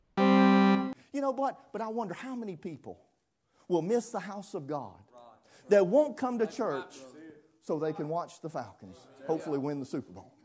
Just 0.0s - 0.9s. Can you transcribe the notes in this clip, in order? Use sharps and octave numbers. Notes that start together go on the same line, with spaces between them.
G3 C4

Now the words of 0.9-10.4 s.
You know what? But I wonder how many people will miss the house of God that won't come to church so they can watch the Falcons, hopefully win the Super Bowl.